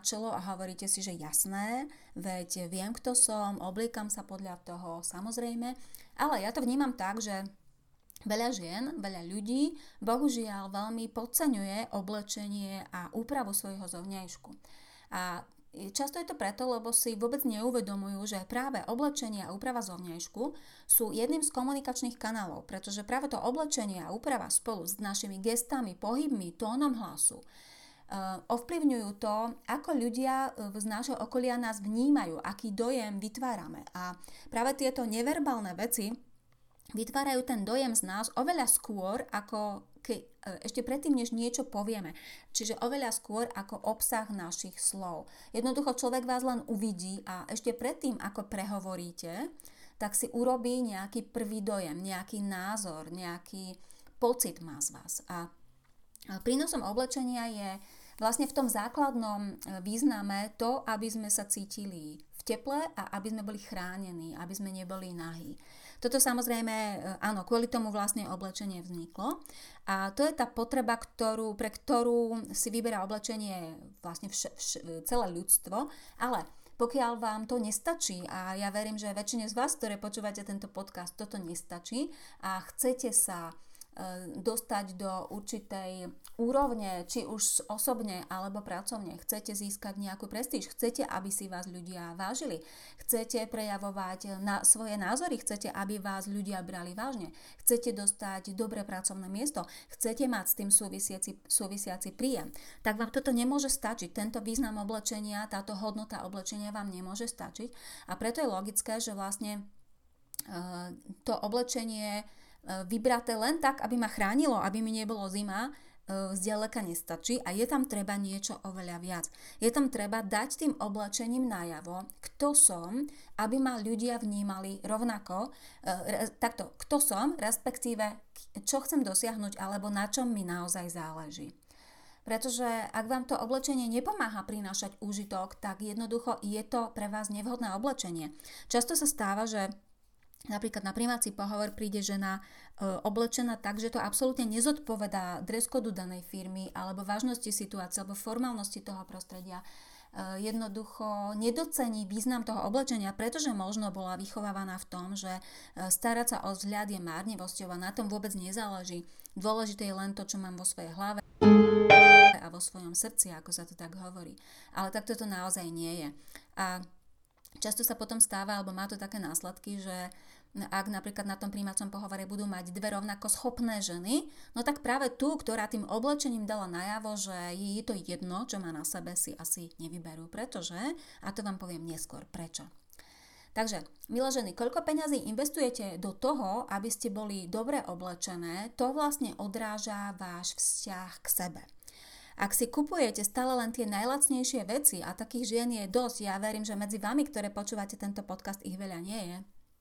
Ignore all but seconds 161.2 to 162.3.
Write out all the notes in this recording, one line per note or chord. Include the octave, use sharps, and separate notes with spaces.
G#3 G#4 A4
G5